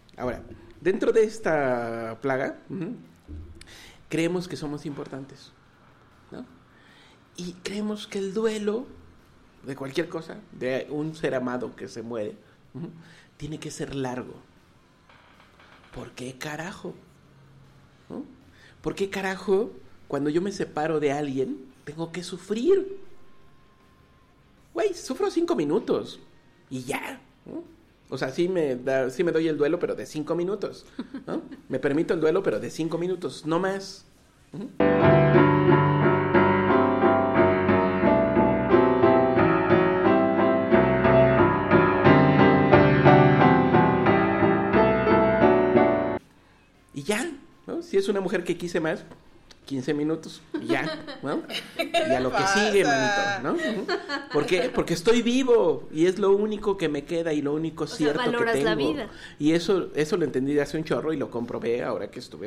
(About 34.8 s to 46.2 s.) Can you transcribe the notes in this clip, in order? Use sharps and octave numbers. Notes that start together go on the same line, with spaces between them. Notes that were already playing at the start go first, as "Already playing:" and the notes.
Already playing: D2 D3 G3 B3 E4
D2 D3 G3 B3 E4
G2 D3 F#3
G2 D3 F#3
G1 G2 F#3
G1 G2 F#3
G2 F#3 A3 C4 G4
G2 F#3 A3 C4 G4
G1 F#2 F#3
G1 F#2 F#3
C2 B2 A3 D4
C2 B2 A3 D4
B2 F#3 C4 E4 G4
B2 F#3 C4 E4 G4
A1 A2 F#3
A1 A2 F#3
A2 G3 C4 E4
A2 G3 C4 E4
C2 C3 F#3 A3
C2 C3 F#3 A3
A1 G2 F#3
A1 G2 F#3
F#2 D3 G3 C4
F#2 D3 G3 C4
D2 C3 G3 D4 F#4
D2 C3 G3 D4 F#4
E2 B2 G3 C4 F#4
E2 B2 G3 C4 F#4
A1 A2 G3
A1 A2 G3
C2 B2 A3 E4 A4
C2 B2 A3 E4 A4
B2 F#3 A3 D4 F#4
B2 F#3 A3 D4 F#4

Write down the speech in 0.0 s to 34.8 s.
Ahora, dentro de esta plaga, creemos que somos importantes. ¿no? Y creemos que el duelo de cualquier cosa, de un ser amado que se muere, tiene que ser largo. ¿Por qué carajo? ¿No? ¿Por qué carajo cuando yo me separo de alguien tengo que sufrir? Güey, sufro cinco minutos y ya. ¿no? O sea, sí me, da- sí me doy el duelo, pero de cinco minutos. ¿no? Me permito el duelo, pero de cinco minutos, no más.